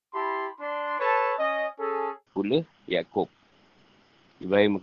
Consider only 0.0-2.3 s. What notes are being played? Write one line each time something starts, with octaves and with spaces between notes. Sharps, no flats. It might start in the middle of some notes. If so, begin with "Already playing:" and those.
E4 G4 A5 B5 C6
D4 C6
A4 B4 C#5 A5
C#4 D#5
C#4 G#4 A4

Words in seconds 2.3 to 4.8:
pula Yaakob. Ibrahim